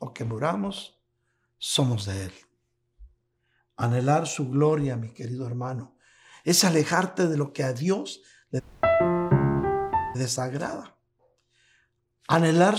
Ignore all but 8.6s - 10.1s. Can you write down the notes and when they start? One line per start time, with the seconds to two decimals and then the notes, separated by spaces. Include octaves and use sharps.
8.83 E5
9.00 F3
9.31 C#2
9.63 G4
9.93 A5